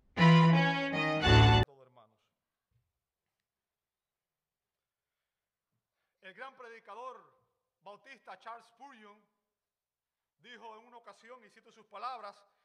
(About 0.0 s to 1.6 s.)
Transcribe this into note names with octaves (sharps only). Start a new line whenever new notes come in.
E3 F4 B5
C#4
D#3 D#5
A1 D2 F#4 F#5 A5 F#6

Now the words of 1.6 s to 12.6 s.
todos, hermanos. El gran predicador bautista Charles Spurgeon dijo en una ocasión, y cito sus palabras,